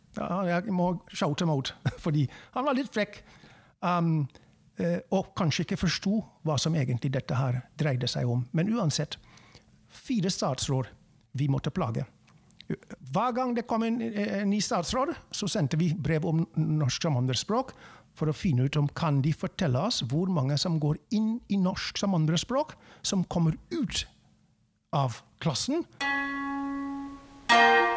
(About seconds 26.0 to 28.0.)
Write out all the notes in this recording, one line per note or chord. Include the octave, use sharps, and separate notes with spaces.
C#4
A#3 F4 G5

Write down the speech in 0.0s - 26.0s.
Ja, jeg må shoute ham ut, fordi han var litt frekk. Um, og kanskje ikke forsto hva som egentlig dette her dreide seg om. Men uansett, fire statsråd vi måtte plage. Hver gang det kom en, en ny statsråd, så sendte vi brev om norsk som andrespråk for å finne ut om kan de fortelle oss hvor mange som går inn i norsk som andrespråk, som kommer ut av klassen